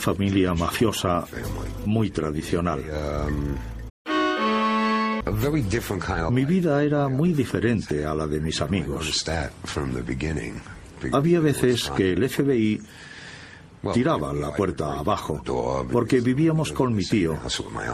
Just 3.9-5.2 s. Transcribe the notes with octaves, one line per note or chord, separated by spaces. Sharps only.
D#4 F#4
A3 C#5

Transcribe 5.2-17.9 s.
Mi vida era muy diferente a la de mis amigos. Había veces que el FBI tiraba la puerta abajo porque vivíamos con mi tío,